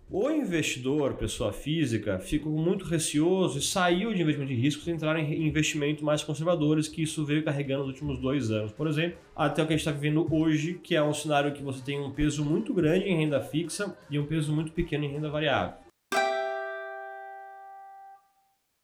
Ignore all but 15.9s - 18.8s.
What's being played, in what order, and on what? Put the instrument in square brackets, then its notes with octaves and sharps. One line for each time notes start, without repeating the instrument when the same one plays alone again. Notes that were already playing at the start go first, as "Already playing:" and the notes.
[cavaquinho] G4 E5 G5